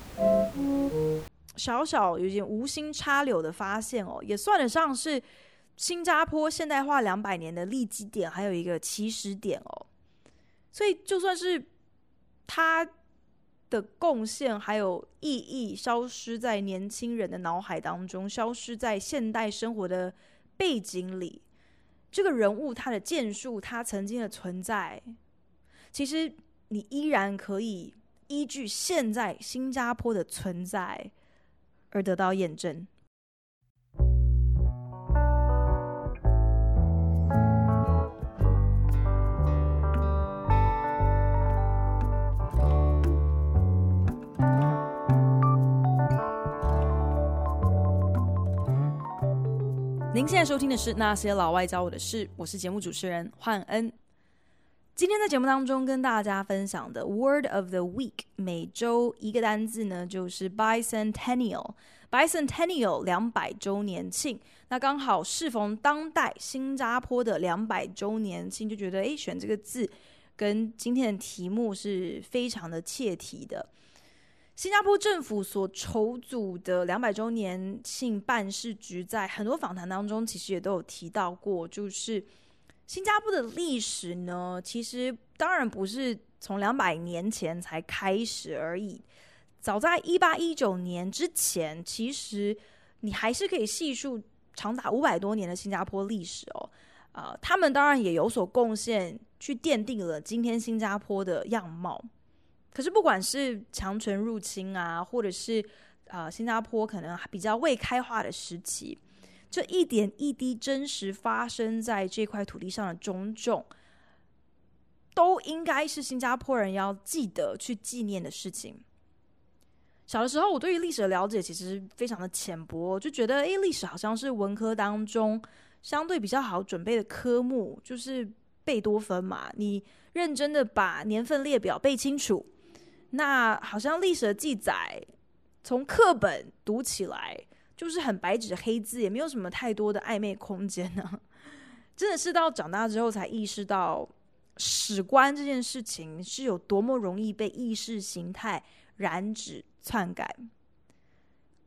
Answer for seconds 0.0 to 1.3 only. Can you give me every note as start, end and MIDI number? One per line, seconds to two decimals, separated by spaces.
0.18 0.41 33
0.18 0.41 55
0.18 0.41 72
0.18 0.41 76
0.54 0.87 53
0.54 0.87 61
0.90 1.16 51
0.90 1.16 70